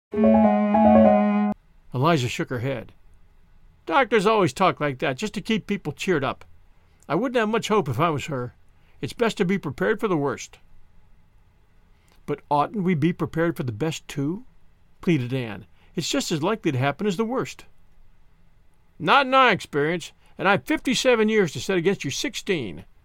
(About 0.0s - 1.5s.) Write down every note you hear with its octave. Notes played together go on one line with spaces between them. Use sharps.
A3 G#4
C#5 E5
E5 G#5
G#3 D#5 F#5
A3 E5 G#5
D#5 F#5
C#5 E5
G#3 D#5 F#5